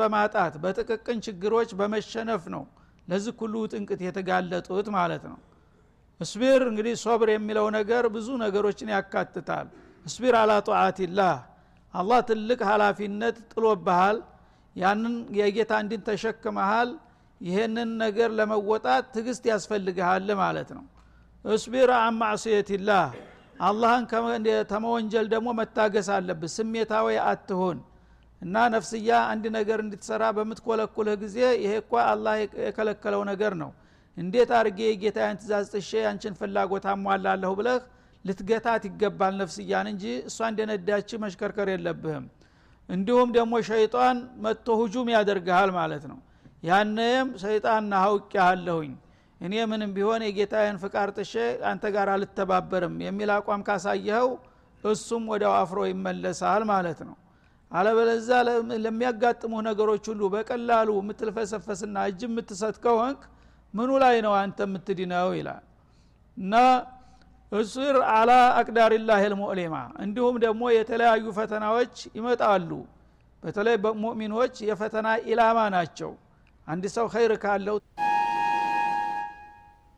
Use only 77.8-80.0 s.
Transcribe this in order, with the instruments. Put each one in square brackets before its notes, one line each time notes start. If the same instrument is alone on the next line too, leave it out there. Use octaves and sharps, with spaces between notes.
[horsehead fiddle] G#5 A#5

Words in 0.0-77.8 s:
በማጣት በጥቅቅን ችግሮች በመሸነፍ ነው ለዚህ ሁሉ ጥንቅት የተጋለጡት ማለት ነው እስቢር እንግዲህ ሶብር የሚለው ነገር ብዙ ነገሮችን ያካትታል። እስቢር አላ ጧዓቲላህ አላህ ትልቅ ሀላፊነት ጥሎብሃል። ያንን የጌታ እንዲን ተሸክመሃል። ይህንን ነገር ለመወጣት ትግስት ያስፈልግሃል ማለት ነው። እስቢር አን አላህን ተመወንጀል ደግሞ መታገስ አለብህ። ስሜታዊ አትሆን እና ነፍስያ አንድ ነገር እንድትሰራ በምትኮለኩልህ ጊዜ ይሄ እኳ አላህ የከለከለው ነገር ነው እንዴት አርጌ የጌታያን ትእዛዝ ጥሼ ያንችን ፍላጎት አሟላለሁ ብለህ ልትገታት ይገባል ነፍስያን እንጂ እሷ እንደነዳች መሽከርከር የለብህም። እንዲሁም ደግሞ ሸይጣን መጥቶ ሁጁም ያደርግሃል ማለት ነው። ያንም ሰይጣን ሀውቅ ያለሁኝ እኔ ምንም ቢሆን የጌታዬን ፍቃር ጥሼ አንተ ጋር አልተባበርም የሚል አቋም ካሳየኸው እሱም ወዲያው አፍሮ ይመለሳል ማለት ነው። አለበለዛ ለሚያጋጥሙህ ነገሮች ሁሉ በቀላሉ የምትልፈሰፈስና እጅ የምትሰጥ ከሆንክ ምኑ ላይ ነው አንተ የምትድነው ይላል እና እስር አላ አቅዳሪላህ ልሙዕሊማ እንዲሁም ደግሞ የተለያዩ ፈተናዎች ይመጣሉ በተለይ በሙእሚኖች የፈተና ኢላማ ናቸው አንድ ሰው ኸይር ካለው